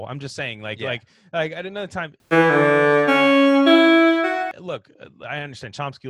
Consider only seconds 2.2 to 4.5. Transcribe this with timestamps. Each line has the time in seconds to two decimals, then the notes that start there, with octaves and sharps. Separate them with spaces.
2.32 E3
2.50 D3
3.08 C#4
3.66 E4
4.24 F#4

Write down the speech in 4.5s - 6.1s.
Look, I understand Chomsky.